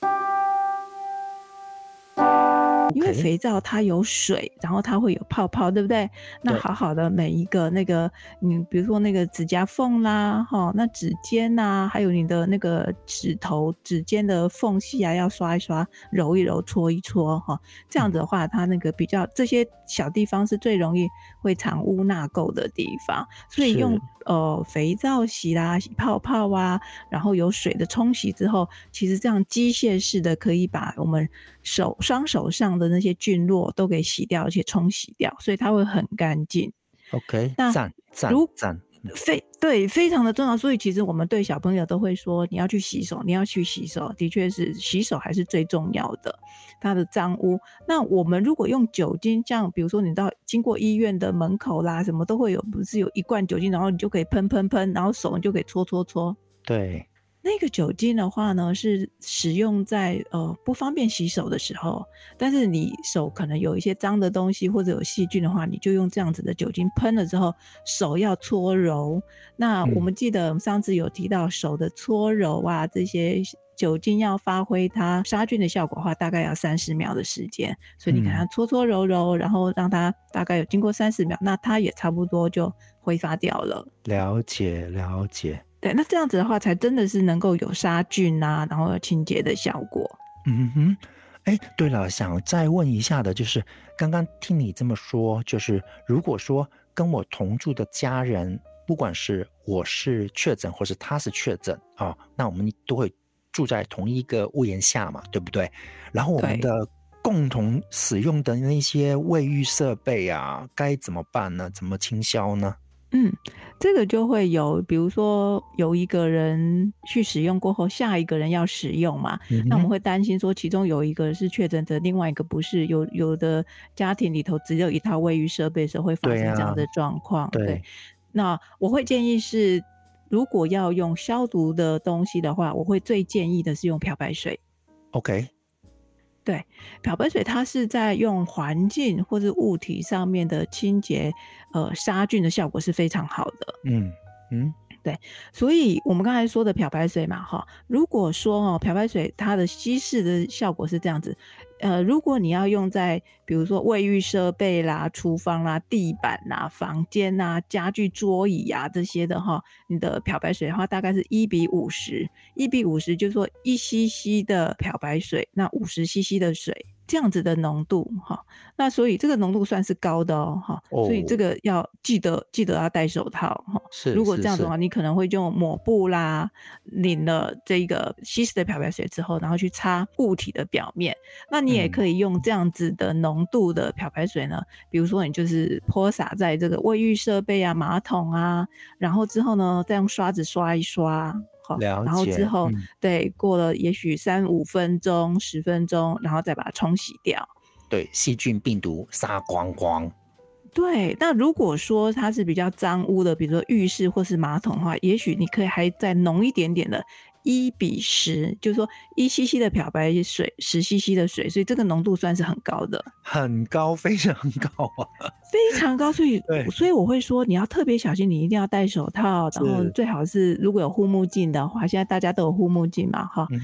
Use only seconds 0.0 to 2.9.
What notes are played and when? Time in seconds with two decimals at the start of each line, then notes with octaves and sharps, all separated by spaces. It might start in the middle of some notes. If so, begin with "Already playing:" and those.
0.02 G4
2.17 B3 D4 G4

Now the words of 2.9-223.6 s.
因为肥皂它有水，然后它会有泡泡，对不对？那好好的每一个那个，你比如说那个指甲缝啦，哈，那指尖呐，还有你的那个指头指尖的缝隙啊，要刷一刷，揉一揉，搓一搓，哈，这样子的话，它那个比较这些小地方是最容易会藏污纳垢的地方，所以用。呃，肥皂洗啦，洗泡泡啊，然后有水的冲洗之后，其实这样机械式的可以把我们手双手上的那些菌落都给洗掉，而且冲洗掉，所以它会很干净。OK，赞赞赞。非对，非常的重要。所以其实我们对小朋友都会说，你要去洗手，你要去洗手。的确是洗手还是最重要的。它的脏污，那我们如果用酒精，像比如说你到经过医院的门口啦，什么都会有，不是有一罐酒精，然后你就可以喷喷喷，然后手你就可以搓搓搓。对。那个酒精的话呢，是使用在呃不方便洗手的时候，但是你手可能有一些脏的东西或者有细菌的话，你就用这样子的酒精喷了之后，手要搓揉。那我们记得上次有提到手的搓揉啊，这些酒精要发挥它杀菌的效果的话，大概要三十秒的时间。所以你看它搓搓揉揉，然后让它大概有经过三十秒，那它也差不多就挥发掉了。了解，了解。对，那这样子的话，才真的是能够有杀菌啊，然后有清洁的效果。嗯哼，哎，对了，想再问一下的，就是刚刚听你这么说，就是如果说跟我同住的家人，不管是我是确诊，或是他是确诊啊，那我们都会住在同一个屋檐下嘛，对不对？然后我们的共同使用的那些卫浴设备啊，该怎么办呢？怎么清消呢？嗯，这个就会有，比如说有一个人去使用过后，下一个人要使用嘛，那我们会担心说，其中有一个是确诊者，另外一个不是。有有的家庭里头只有一套卫浴设备时，候会发生这样的状况。对，那我会建议是，如果要用消毒的东西的话，我会最建议的是用漂白水。OK。对，漂白水它是在用环境或者物体上面的清洁，呃，杀菌的效果是非常好的。嗯嗯。对，所以我们刚才说的漂白水嘛，哈，如果说哦，漂白水它的稀释的效果是这样子，呃，如果你要用在比如说卫浴设备啦、厨房啦、地板啦、房间呐、家具、桌椅啊这些的哈，你的漂白水的话大概是一比五十，一比五十，就是说一 cc 的漂白水，那五十 cc 的水。这样子的浓度哈，那所以这个浓度算是高的哦哈，所以这个要记得记得要戴手套哈。是，如果这样子的话，你可能会用抹布啦，淋了这个稀释的漂白水之后，然后去擦固体的表面。那你也可以用这样子的浓度的漂白水呢，比如说你就是泼洒在这个卫浴设备啊、马桶啊，然后之后呢，再用刷子刷一刷。然后之后，对，过了也许三五分钟、十分钟，然后再把它冲洗掉。对，细菌、病毒杀光光。对，那如果说它是比较脏污的，比如说浴室或是马桶的话，也许你可以还再浓一点点的。一比十，就是说 一 cc 的漂白水，十 cc 的水，所以这个浓度算是很高的，很高，非常高啊，非常高。所以， 所以我会说，你要特别小心，你一定要戴手套，然后最好是如果有护目镜的话，现在大家都有护目镜嘛，哈，